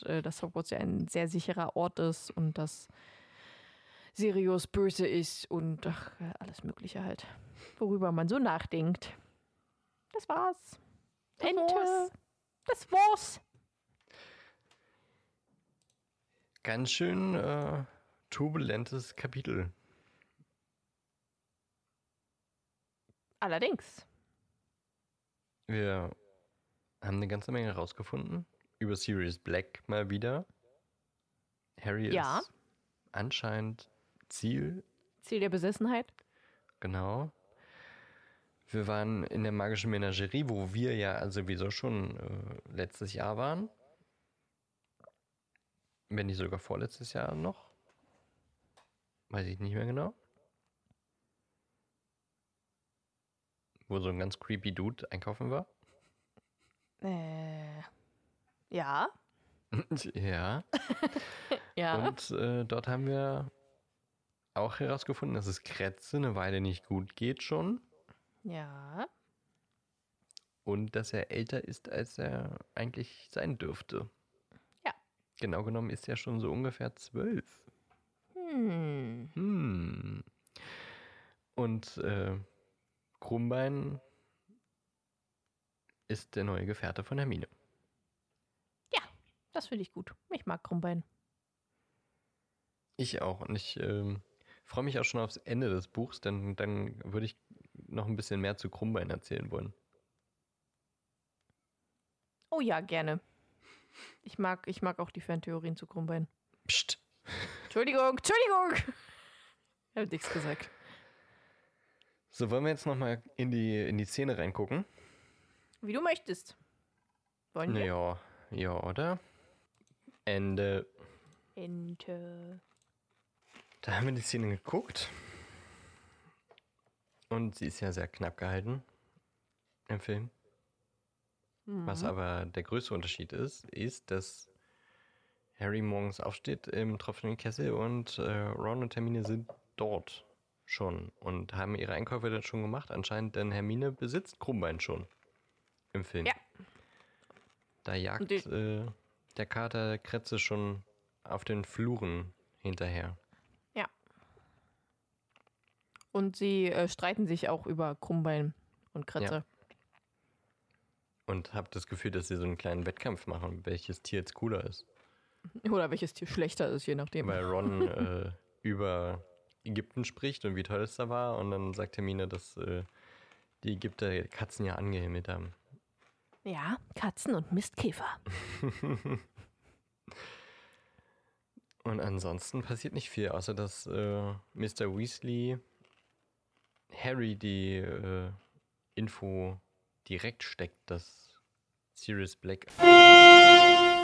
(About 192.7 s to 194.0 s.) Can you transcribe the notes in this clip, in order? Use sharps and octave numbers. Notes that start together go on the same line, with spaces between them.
F4